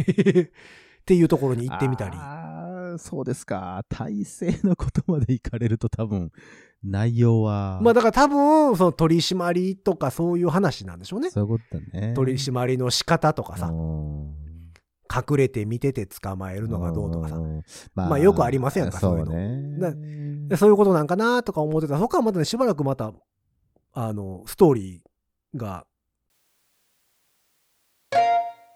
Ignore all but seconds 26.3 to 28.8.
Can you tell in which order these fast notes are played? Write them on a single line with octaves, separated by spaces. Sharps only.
C#5 F5 A#4